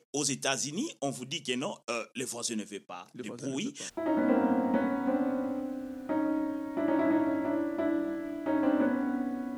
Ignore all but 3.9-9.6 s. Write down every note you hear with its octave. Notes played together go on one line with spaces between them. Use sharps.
E4
C#4 D#4
B3 C#4
A#3 C4
B3 C#4
C4 D4
C#4 D#4
D4 E4
C#4 D#4
D4 E4
C#4 D#4
D4 E4
D4 E4
C#4 D#4
C4 D4
B3 C#4